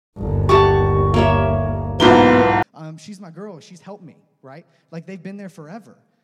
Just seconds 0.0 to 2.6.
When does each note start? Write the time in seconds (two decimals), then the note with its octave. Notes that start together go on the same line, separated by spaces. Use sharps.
0.17 G1 D#2
0.49 G4 F#5 A5 C#6
1.14 A#3 C#5 E5
2.00 B1 G#2 A#3 B3 E4 F4 G7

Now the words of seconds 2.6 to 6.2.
Um, she's my girl. She's helped me." right? Like they've been there forever.